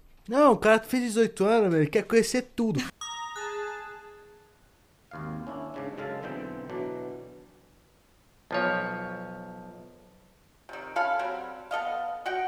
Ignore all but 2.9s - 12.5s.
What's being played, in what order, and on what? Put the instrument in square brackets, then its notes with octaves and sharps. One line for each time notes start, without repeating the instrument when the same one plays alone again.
[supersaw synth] A#5 [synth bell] D#6
[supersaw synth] G#4 A5 [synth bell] F#6
[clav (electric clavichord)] G#1 D#2 F5
C#4 D4 E4
G#2 C#3 D4
F#2 C#3 G#3 A4 F5 A5
B1 D3 E3 C4 G5
B2 E3 F#3 D4
B1 F3 C#5
[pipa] C3 D#3
C#4 A4 F5 B5
F#3 G3 C4
B3 A4 D#5 F5
F#4 F#5 G5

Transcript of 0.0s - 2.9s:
Não, o cara fez 18 anos, velho, ele quer conhecer tudo.